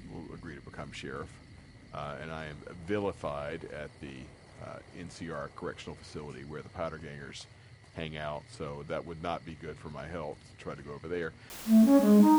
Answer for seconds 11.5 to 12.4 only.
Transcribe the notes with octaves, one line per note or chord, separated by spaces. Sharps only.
A3
C#4
G#3
D#4